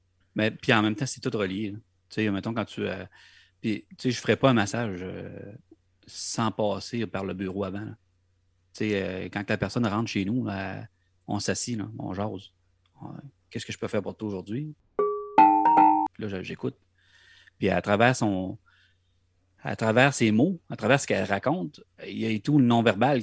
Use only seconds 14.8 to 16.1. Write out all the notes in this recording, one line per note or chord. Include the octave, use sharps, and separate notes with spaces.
G#4
D#4 G5 A5
A#5
D#4 G5 A5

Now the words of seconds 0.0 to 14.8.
Mais puis en même temps, c'est tout relié. Tu sais, mettons quand tu. euh, puis, tu sais, je ne ferais pas un massage euh, sans passer par le bureau avant. Tu sais, euh, quand la personne rentre chez nous, on s'assit, on jase. Qu'est-ce que je peux faire pour toi aujourd'hui?